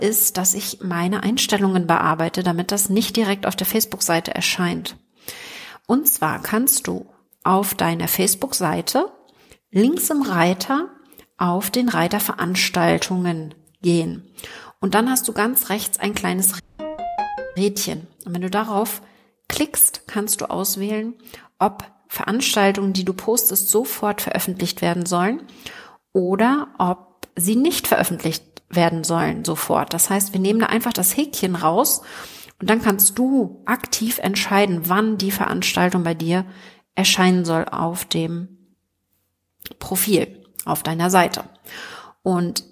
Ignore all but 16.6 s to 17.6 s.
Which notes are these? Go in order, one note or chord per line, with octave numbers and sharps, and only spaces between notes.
D#4
F5
G#5
C5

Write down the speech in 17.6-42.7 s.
Rädchen. Und wenn du darauf klickst, kannst du auswählen, ob Veranstaltungen, die du postest, sofort veröffentlicht werden sollen oder ob sie nicht veröffentlicht werden sollen sofort. Das heißt, wir nehmen da einfach das Häkchen raus und dann kannst du aktiv entscheiden, wann die Veranstaltung bei dir erscheinen soll auf dem Profil, auf deiner Seite. Und